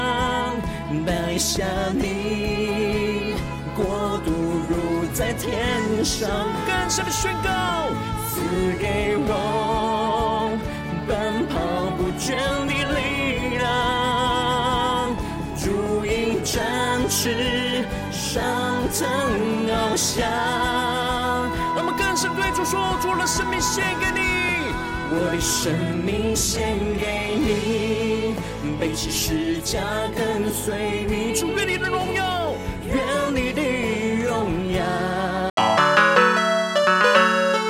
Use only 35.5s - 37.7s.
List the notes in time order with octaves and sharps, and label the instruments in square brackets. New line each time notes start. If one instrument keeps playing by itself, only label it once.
[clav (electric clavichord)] F#2 A2 [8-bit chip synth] E5
[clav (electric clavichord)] D3 F#3 [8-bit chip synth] D5
[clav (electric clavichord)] E3 G#3 [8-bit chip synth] C#5
[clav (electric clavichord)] F#3 A3 [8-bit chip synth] B4
[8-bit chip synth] E5
D5
[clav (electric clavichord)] F#3
[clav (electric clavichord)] G#3 [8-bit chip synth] B4
[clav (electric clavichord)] F#3 A3 [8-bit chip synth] C#5
[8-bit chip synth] A4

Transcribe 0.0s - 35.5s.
带下你。国度如在天上，更深的宣告，赐给我奔跑不倦的力量，如鹰展翅上腾翱翔。我们更深对主说，主的生命献给你，我的生命献给你，背起十架跟随你，主愿你的荣耀。愿你的荣耀